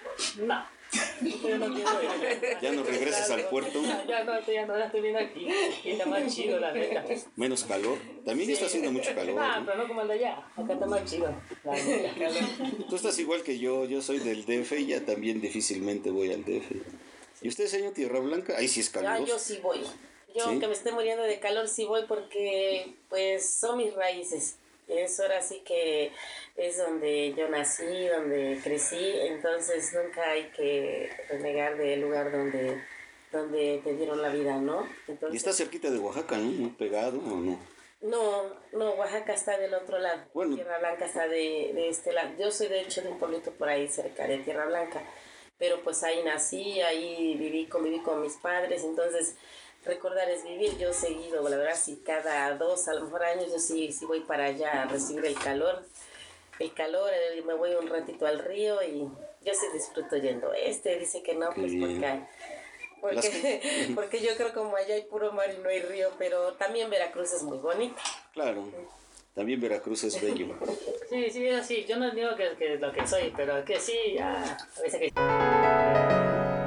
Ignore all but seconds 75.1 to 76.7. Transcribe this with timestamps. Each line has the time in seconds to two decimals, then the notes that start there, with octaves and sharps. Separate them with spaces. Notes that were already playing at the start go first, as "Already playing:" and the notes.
75.17 C#3 B4
75.29 A4
75.40 B3 G#4
75.52 A4
75.63 B3 E5
75.79 E5
75.86 C#3
75.95 D#5
76.10 F#3 D#5
76.33 F#3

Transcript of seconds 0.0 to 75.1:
no. Yo no quiero ir. ¿Ya no regresas al puerto? Ya no, ya no, ya estoy bien aquí. Y está más chido, la neta. Menos calor. También está haciendo mucho calor. No, ¿no? pero no como el de allá. Acá está más chido. La neta. Tú estás igual que yo, yo soy del DF y ya también difícilmente voy al DF. ¿Y usted, señor Tierra Blanca? Ahí sí es Ah, calor. yo sí voy. Yo, ¿Sí? aunque me esté muriendo de calor, sí voy porque, pues, son mis raíces. Es ahora sí que es donde yo nací, donde crecí, entonces nunca hay que renegar del lugar donde, donde te dieron la vida, ¿no? Y Entonces, está cerquita de Oaxaca, ¿no? Muy pegado, ¿o no? no, no, Oaxaca está del otro lado. Bueno. Tierra Blanca está de, de este lado. Yo soy de hecho de un pueblito por ahí cerca de Tierra Blanca. Pero pues ahí nací, ahí viví, conviví con mis padres. Entonces, recordar es vivir. Yo he seguido, la verdad, si cada dos, a lo mejor años, yo sí, sí voy para allá a recibir el calor. El calor, el- me voy un ratito al río y yo sí disfruto yendo. Este dice que no, pues porque porque, porque yo creo como allá hay puro mar y no hay río, pero también Veracruz es muy bonita. Claro. También Veracruz es bello. Sí, sí, es así. Yo no digo que, que lo que soy, pero que sí, ya, a veces que